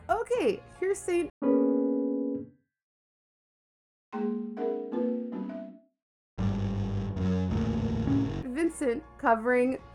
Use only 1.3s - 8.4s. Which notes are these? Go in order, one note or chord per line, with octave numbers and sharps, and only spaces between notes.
A#3 B3 C#4 D4 G#4 B4
G#3 A#3 G#4 G5 A#5 C6
C4 D4 G#4 A#4 E5 F#5
A#3 C4 F4 B4
G3 B3 C4 D4 F#4
E5
G#1 G2 G3
F#2 F#3
E1 A1 D2 A#2
C2 A2 C3 C#4
F#1